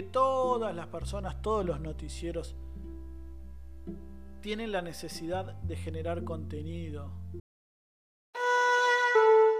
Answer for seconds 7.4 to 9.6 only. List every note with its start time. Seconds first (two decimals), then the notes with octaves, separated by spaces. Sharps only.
8.37 B4
9.15 A4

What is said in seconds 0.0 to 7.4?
todas las personas, todos los noticieros tienen la necesidad de generar contenido.